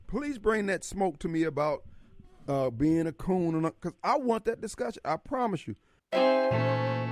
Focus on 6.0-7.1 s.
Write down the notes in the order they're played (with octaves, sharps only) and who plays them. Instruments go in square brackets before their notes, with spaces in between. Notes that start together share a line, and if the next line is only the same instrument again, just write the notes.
[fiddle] C4 G#5 [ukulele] D#4 G4 E5 [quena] C5
[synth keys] A#2 E3 A#3 [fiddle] A3 C#4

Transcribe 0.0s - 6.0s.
Please bring that smoke to me about uh, being a coon, because I want that discussion. I promise you,